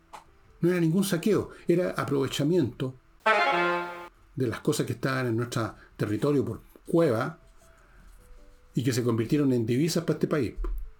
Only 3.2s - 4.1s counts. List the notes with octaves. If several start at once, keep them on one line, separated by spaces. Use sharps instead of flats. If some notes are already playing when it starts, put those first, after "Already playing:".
A3
G#3
F4
C#4
F3